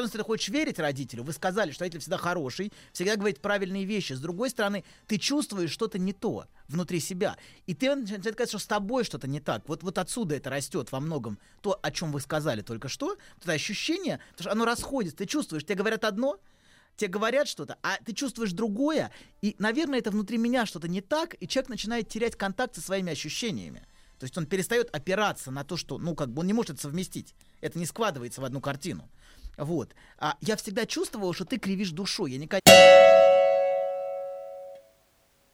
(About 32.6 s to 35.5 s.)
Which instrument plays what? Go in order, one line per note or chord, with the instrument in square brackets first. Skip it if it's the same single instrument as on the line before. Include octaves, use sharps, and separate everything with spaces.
[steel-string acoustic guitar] C#5 E5 F#5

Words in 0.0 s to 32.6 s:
одной стороны, ты хочешь верить родителю, вы сказали, что родитель всегда хороший, всегда говорит правильные вещи, с другой стороны, ты чувствуешь что-то не то внутри себя, и ты начинает казать, что с тобой что-то не так. Вот, вот отсюда это растет во многом, то, о чем вы сказали только что, это ощущение, потому что оно расходится, ты чувствуешь, тебе говорят одно, тебе говорят что-то, а ты чувствуешь другое, и, наверное, это внутри меня что-то не так, и человек начинает терять контакт со своими ощущениями. То есть он перестает опираться на то, что, ну, как бы он не может это совместить. Это не складывается в одну картину. Вот. А я всегда чувствовала, что ты кривишь душой. Я никогда